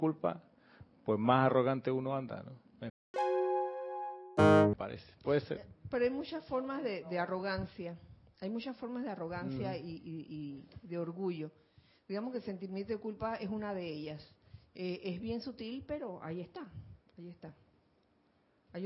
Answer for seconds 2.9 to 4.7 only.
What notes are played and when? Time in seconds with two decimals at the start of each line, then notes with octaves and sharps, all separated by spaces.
3.14 F#4 C5 G#5
4.38 G#2 D#3 D#4 G#4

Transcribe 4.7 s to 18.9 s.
parece. Puede ser. Pero hay muchas formas de, de arrogancia. Hay muchas formas de arrogancia mm. y, de orgullo. Digamos que el sentimiento de culpa es una de ellas. Eh, es bien sutil, pero ahí está, ahí está. Hay